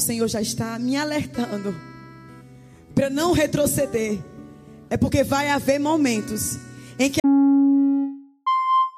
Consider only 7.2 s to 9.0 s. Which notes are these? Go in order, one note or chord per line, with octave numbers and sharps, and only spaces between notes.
C#4
C6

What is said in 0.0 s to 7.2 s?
Senhor já está me alertando para não retroceder, é porque vai haver momentos em que